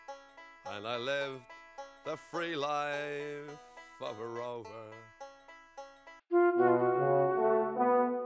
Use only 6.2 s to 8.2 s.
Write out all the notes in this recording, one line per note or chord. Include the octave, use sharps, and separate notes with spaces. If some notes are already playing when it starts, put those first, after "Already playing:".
F4
B2 F#4
F4
F#4
C#3
A3
B3